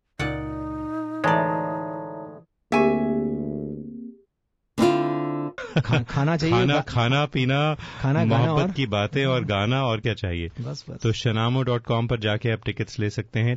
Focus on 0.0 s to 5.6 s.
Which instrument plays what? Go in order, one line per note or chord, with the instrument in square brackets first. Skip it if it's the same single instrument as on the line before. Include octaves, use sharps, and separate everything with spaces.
[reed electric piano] C#2 [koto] A#2 D5 F#5 [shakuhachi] D#4
[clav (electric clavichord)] D2 A2 G#3 [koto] E3 D5 [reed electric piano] C#5 A5 A#5
[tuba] D2 [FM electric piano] A#3 C4 [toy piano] G4 G#4 [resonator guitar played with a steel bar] E5 G#5
[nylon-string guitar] D3 C4 E4 F4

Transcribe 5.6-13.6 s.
खा, खाना चाहिए? खाना खाना पीना खाना, मोहब्बत की बातें और गाना और क्या चाहिए? बस बस। तो शनामो डॉट कॉम पर जाके आप टिकट्स ले सकते हैं।